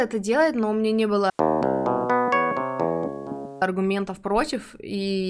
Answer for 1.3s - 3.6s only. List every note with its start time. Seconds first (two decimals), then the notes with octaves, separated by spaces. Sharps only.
1.39 D#2
1.63 C2
1.86 B2
2.10 B3
2.32 E2 C#5
2.57 C3
2.80 E2
3.03 C#2
3.27 C#3